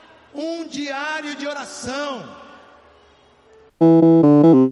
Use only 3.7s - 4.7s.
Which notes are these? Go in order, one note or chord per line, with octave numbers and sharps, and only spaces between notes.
E3
E3
D3
E3
C3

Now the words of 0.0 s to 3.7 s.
um diário de oração.